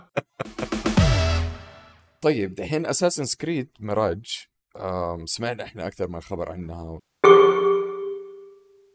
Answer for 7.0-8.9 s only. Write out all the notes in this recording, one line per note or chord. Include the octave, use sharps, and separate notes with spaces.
G4 G#4 C#6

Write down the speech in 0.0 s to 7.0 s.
طيب دحين Assassin's Creed Mirage آم، سمعنا إحنا أكثر من خبر عنها